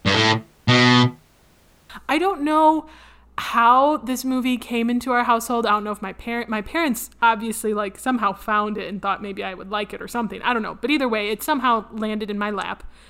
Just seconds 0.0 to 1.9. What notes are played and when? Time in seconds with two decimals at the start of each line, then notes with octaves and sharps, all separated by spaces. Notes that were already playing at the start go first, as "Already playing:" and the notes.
0.06 G2
0.14 A2
0.68 B2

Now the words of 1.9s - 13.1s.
I don't know how this movie came into our household. I don't know if my parent my parents obviously like somehow found it and thought maybe I would like it or something. I don't know. But either way, it somehow landed in my lap.